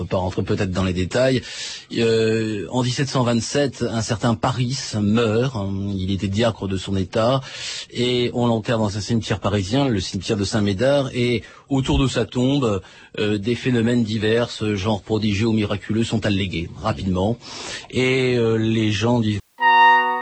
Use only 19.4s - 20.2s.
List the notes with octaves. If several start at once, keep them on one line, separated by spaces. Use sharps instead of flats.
B3 F#4 A#5